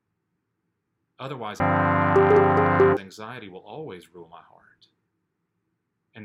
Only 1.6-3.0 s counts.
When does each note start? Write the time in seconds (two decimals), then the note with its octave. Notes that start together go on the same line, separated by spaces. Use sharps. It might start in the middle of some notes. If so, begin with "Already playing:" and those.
Already playing: G2 D3 F3 C4
2.16 G4
2.30 G#4
2.36 G4
2.57 G#4
2.80 G4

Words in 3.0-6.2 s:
anxiety will always rule my heart. And